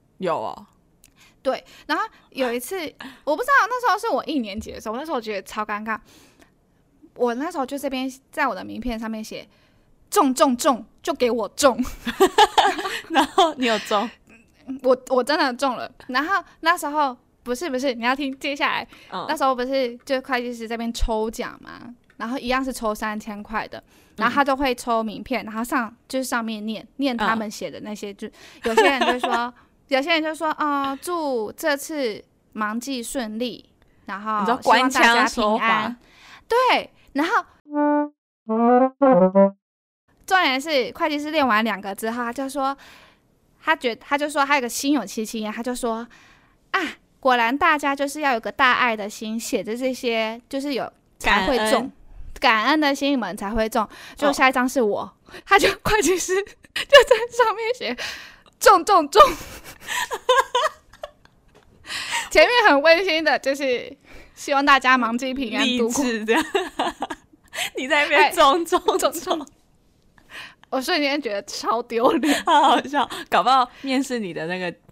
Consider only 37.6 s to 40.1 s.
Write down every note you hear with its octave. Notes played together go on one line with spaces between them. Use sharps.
D4
A3
A#3
B3
C4
C#4
C4
F3
F#3
G3